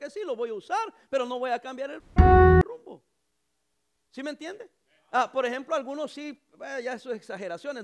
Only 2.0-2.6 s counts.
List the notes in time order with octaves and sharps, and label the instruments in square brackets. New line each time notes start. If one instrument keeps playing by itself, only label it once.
[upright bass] E2 [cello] F#4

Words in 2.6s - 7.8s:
rumbo. ¿Sí me entiende? Ah, por ejemplo, algunos sí, eh, ya eso es exageraciones,